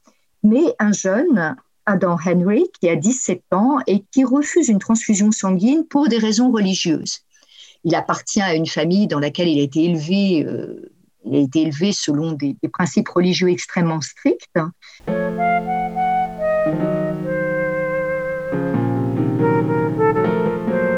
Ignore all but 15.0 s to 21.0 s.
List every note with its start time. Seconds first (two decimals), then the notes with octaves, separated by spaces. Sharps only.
15.07 F3 A3 C#5
15.37 F5
15.66 F#5
15.94 F#5
16.38 D#5
16.66 D#3
16.73 F3
16.80 D#3 F#3 D#5
17.23 C5
18.52 C#3 F3
18.74 A#2 C#3
18.95 C3
19.17 C3 D#3
19.39 D#3 F#3 A#4
19.67 A#4
19.96 A4
20.14 F#3 A4
20.24 F3 A3 A#4
20.46 F3 A3
20.67 F#3 A#3 C5